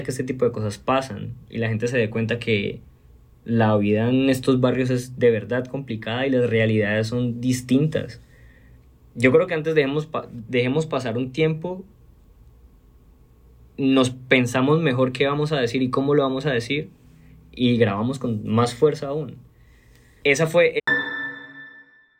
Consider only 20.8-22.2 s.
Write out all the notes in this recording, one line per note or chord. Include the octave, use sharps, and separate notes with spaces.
A6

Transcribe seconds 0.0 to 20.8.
que este tipo de cosas pasan y la gente se dé cuenta que la vida en estos barrios es de verdad complicada y las realidades son distintas. Yo creo que antes dejemos, dejemos pasar un tiempo, nos pensamos mejor qué vamos a decir y cómo lo vamos a decir y grabamos con más fuerza aún esa fue,